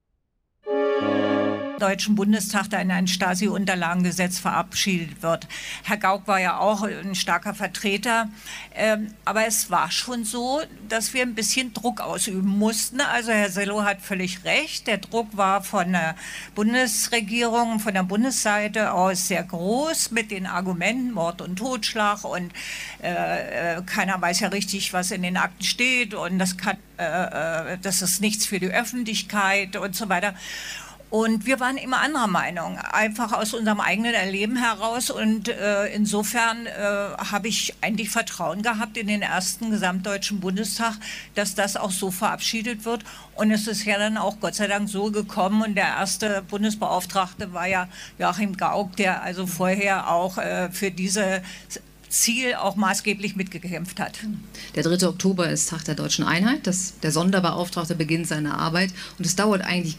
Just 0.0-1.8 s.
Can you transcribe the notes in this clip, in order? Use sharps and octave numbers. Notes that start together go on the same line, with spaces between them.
C#4 G#4 C#5 D5
G#2